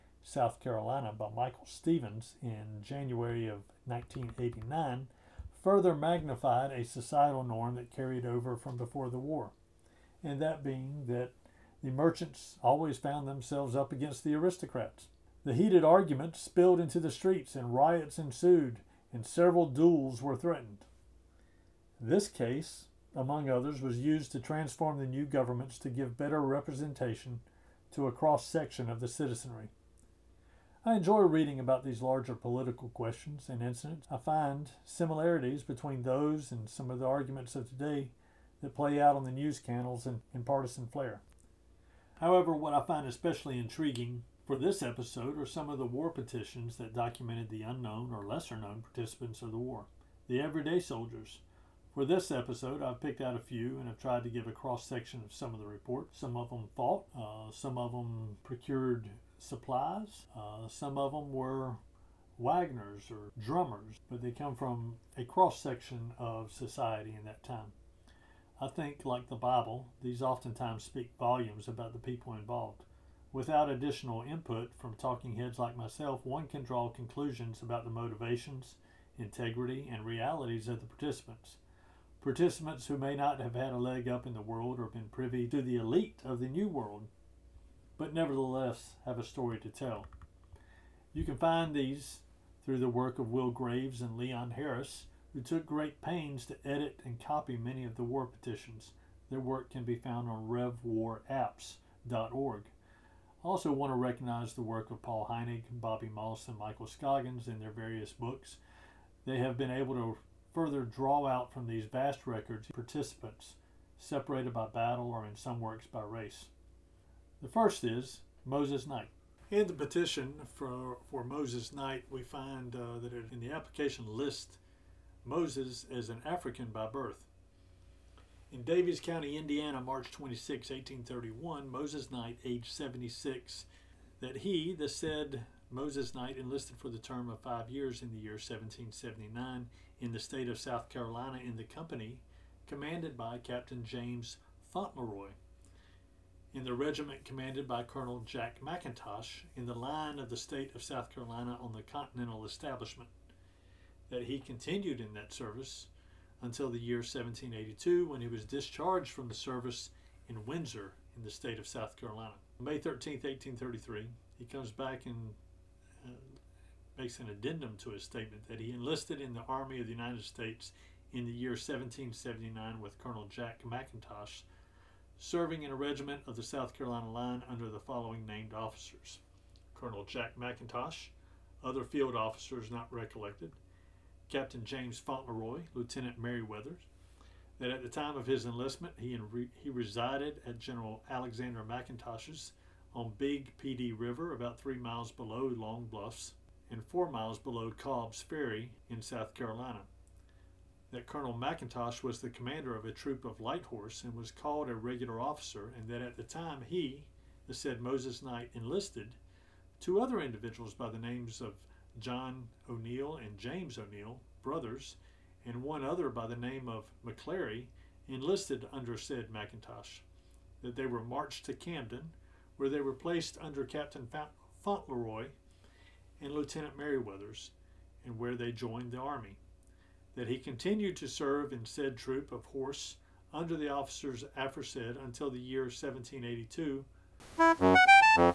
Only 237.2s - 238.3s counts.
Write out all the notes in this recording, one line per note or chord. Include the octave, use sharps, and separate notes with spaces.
E4
F#2
F#5
G5
A5
F2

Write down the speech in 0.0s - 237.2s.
South Carolina by Michael Stevens in January of 1989, further magnified a societal norm that carried over from before the war, and that being that the merchants always found themselves up against the aristocrats. The heated argument spilled into the streets, and riots ensued, and several duels were threatened. This case, among others, was used to transform the new governments to give better representation to a cross section of the citizenry. I enjoy reading about these larger political questions and incidents. I find similarities between those and some of the arguments of today that play out on the news channels in, in partisan flair. However, what I find especially intriguing for this episode are some of the war petitions that documented the unknown or lesser known participants of the war, the everyday soldiers for this episode, I've picked out a few and have tried to give a cross section of some of the reports. Some of them fought, uh, some of them procured supplies, uh, some of them were Wagners or drummers, but they come from a cross section of society in that time. I think, like the Bible, these oftentimes speak volumes about the people involved. Without additional input from talking heads like myself, one can draw conclusions about the motivations, integrity, and realities of the participants. Participants who may not have had a leg up in the world or been privy to the elite of the New World, but nevertheless have a story to tell. You can find these through the work of Will Graves and Leon Harris, who took great pains to edit and copy many of the war petitions. Their work can be found on RevWarApps.org. I also want to recognize the work of Paul Heinegg, Bobby Moss, and Michael Scoggins in their various books. They have been able to further draw out from these vast records participants separated by battle or in some works by race. The first is Moses Knight. In the petition for, for Moses Knight, we find uh, that in the application list Moses is an African by birth. In Daviess County, Indiana, March 26, 1831, Moses Knight, age 76, that he, the said Moses Knight enlisted for the term of five years in the year 1779 in the state of South Carolina in the company commanded by Captain James Fauntleroy, in the regiment commanded by Colonel Jack McIntosh in the line of the state of South Carolina on the Continental Establishment, that he continued in that service until the year 1782 when he was discharged from the service in Windsor in the state of South Carolina. May 13, 1833, he comes back and uh, makes an addendum to his statement that he enlisted in the Army of the United States in the year 1779 with Colonel Jack McIntosh, serving in a regiment of the South Carolina line under the following named officers. Colonel Jack McIntosh, other field officers not recollected, Captain James Fauntleroy, Lieutenant Merriweather, that at the time of his enlistment he, re- he resided at General Alexander McIntosh's on Big Pee Dee River, about three miles below Long Bluffs and four miles below Cobb's Ferry in South Carolina. That Colonel McIntosh was the commander of a troop of light horse and was called a regular officer, and that at the time he, the said Moses Knight, enlisted two other individuals by the names of John O'Neill and James O'Neill, brothers, and one other by the name of McClary, enlisted under said McIntosh. That they were marched to Camden, where they were placed under Captain Fauntleroy and Lieutenant Merriweathers, and where they joined the army. That he continued to serve in said troop of horse under the officers aforesaid until the year 1782,